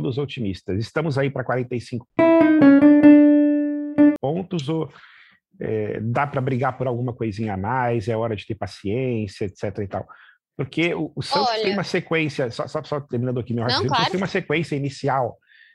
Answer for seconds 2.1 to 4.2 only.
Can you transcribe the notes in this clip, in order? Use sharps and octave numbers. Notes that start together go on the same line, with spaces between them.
E4
D#4
C#4
D4
D4
D4